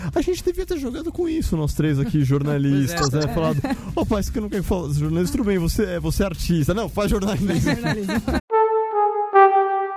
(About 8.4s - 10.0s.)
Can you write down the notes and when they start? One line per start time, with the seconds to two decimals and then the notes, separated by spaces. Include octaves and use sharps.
8.52 A4
8.93 G#4
9.34 G4